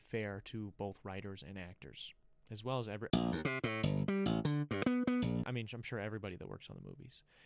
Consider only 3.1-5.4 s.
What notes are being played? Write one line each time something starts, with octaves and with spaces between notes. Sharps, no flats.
A#1
D#2
C3
A2
G1
G3
A1
D3
G2
B3
B3
A#1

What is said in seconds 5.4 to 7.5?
I mean, I'm sure everybody that works on the movies.